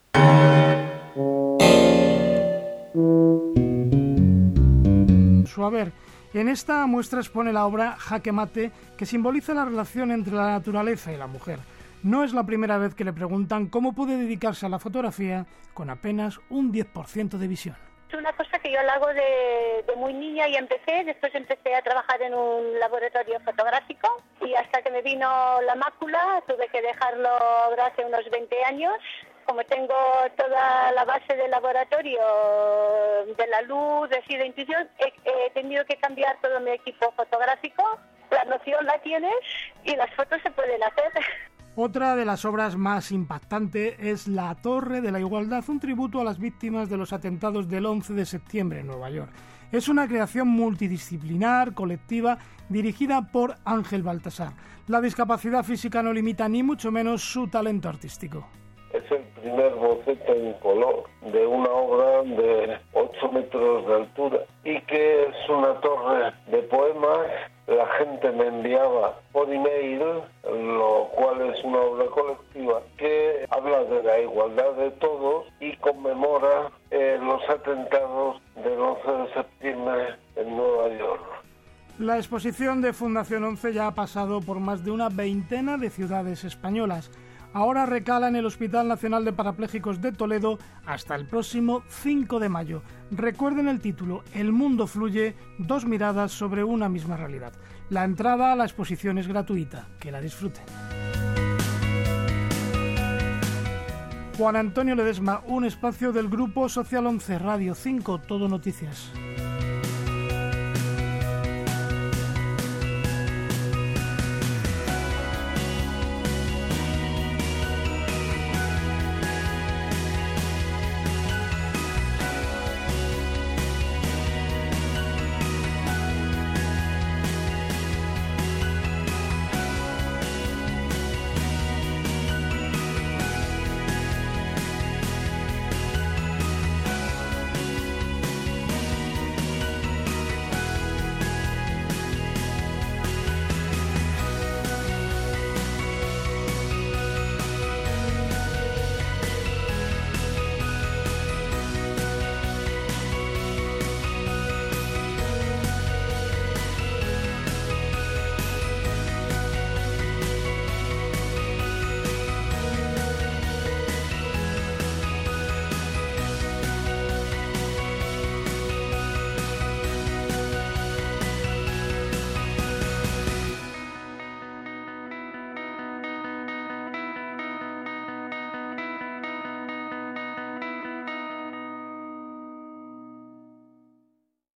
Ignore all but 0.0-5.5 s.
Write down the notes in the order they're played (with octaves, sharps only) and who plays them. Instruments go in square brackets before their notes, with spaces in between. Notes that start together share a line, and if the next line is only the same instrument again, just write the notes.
[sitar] D#2 [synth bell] D3 D#3 A6
[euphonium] C#3
[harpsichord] D#2 D#3 F3 [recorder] D5
[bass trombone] E3
[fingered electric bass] B2
C#3
F#2
C2
G2
F#2